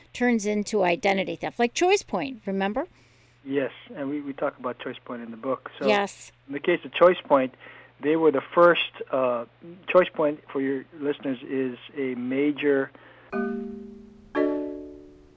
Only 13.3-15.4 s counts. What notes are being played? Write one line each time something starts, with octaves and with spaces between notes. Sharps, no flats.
G#3 A#3 G4
D4 F#4 A4 D5 D#5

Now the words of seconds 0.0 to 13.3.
turns into identity theft." Like ChoicePoint, remember? Yes, and we, we talk about ChoicePoint in the book. So yes. in the case of ChoicePoint, they were the first. Uh, ChoicePoint for your listeners is a major